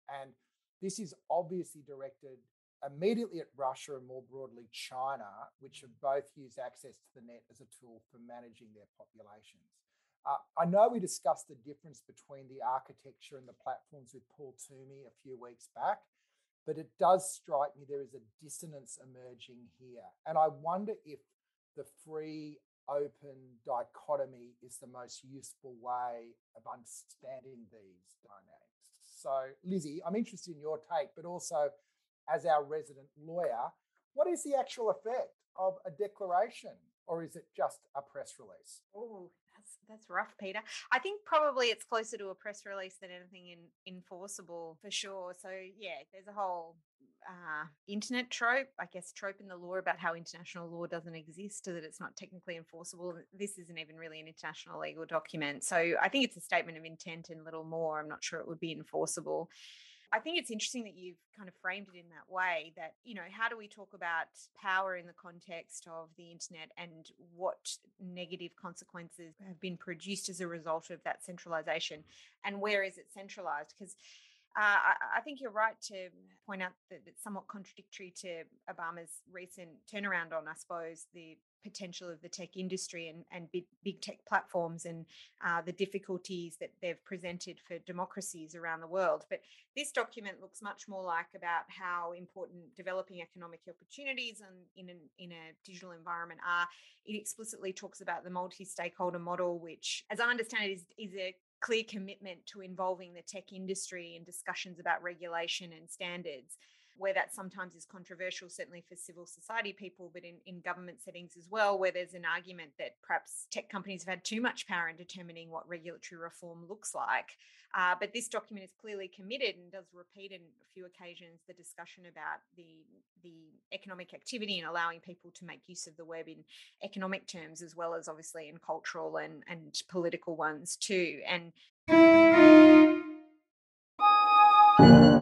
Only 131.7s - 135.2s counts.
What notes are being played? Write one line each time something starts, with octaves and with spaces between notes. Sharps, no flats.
E4
D#4 F4
G#5 D#6
G1 D#2 F3 A#3 F#6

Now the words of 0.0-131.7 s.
And this is obviously directed immediately at Russia and more broadly China, which have both used access to the net as a tool for managing their populations. Uh, I know we discussed the difference between the architecture and the platforms with Paul Twomey a few weeks back, but it does strike me there is a dissonance emerging here. And I wonder if the free open dichotomy is the most useful way of understanding these dynamics. So, Lizzie, I'm interested in your take, but also as our resident lawyer, what is the actual effect of a declaration, or is it just a press release? Oh, that's that's rough, Peter. I think probably it's closer to a press release than anything in, enforceable for sure. So yeah, there's a whole uh, internet trope, I guess, trope in the law about how international law doesn't exist, so that it's not technically enforceable. This isn't even really an international legal document. So I think it's a statement of intent and little more. I'm not sure it would be enforceable. I think it's interesting that you've kind of framed it in that way that, you know, how do we talk about power in the context of the internet and what negative consequences have been produced as a result of that centralization and where is it centralized? Because uh, I, I, think you're right to point out that it's somewhat contradictory to Obama's recent turnaround on, I suppose, the potential of the tech industry and, and big, big tech platforms and uh, the difficulties that they've presented for democracies around the world. But this document looks much more like about how important developing economic opportunities and in, an, in a digital environment are. It explicitly talks about the multi-stakeholder model, which, as I understand it, is, is a clear commitment to involving the tech industry in discussions about regulation and standards where that sometimes is controversial, certainly for civil society people, but in, in government settings as well, where there's an argument that perhaps tech companies have had too much power in determining what regulatory reform looks like. Uh, but this document is clearly committed and does repeat in a few occasions the discussion about the, the economic activity and allowing people to make use of the web in economic terms, as well as obviously in cultural and, and political ones too. And